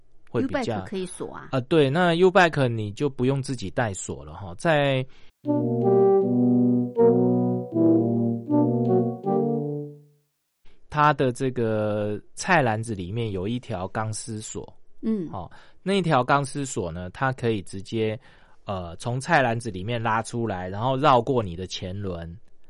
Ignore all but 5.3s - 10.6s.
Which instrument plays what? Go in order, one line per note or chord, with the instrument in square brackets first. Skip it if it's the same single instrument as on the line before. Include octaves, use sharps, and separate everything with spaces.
[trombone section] B2 A#3 D4
G3 G4
B2 G3 B3
B2 F#3 A#3 B3 A#4
A#2 E3 G3 A#3 E4
B2 A#3 D4
F#3 F#4
D3 G3 A#3 G4